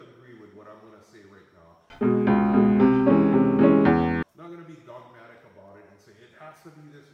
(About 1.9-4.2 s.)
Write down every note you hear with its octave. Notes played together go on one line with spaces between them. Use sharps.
B2 G#3
C#2
B2 G#3
C3
E3 G#3 C#4
C3
E3 G#3 C#4
E2